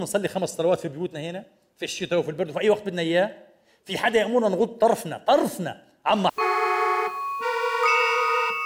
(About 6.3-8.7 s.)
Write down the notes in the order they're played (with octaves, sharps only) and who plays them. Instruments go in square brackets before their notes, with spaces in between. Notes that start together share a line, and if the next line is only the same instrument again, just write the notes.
[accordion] F#4 G#4 A4 [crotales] C#6
[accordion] A#4 B4 A#5
[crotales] D#6 C#7 E7